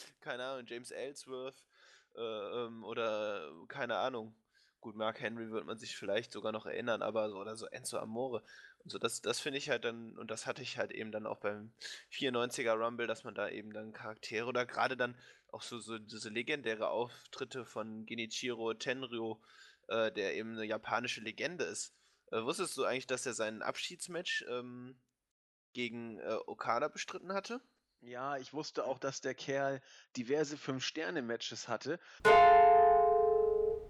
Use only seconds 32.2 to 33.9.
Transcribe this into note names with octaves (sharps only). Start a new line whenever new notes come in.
G#3 A4 F5